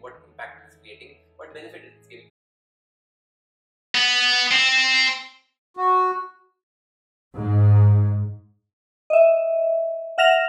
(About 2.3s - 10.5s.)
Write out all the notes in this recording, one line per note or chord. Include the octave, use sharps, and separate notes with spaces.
B3
C4
F#4
G#2
D#5 E5
E5 F#5 F6 A#6 E7 F7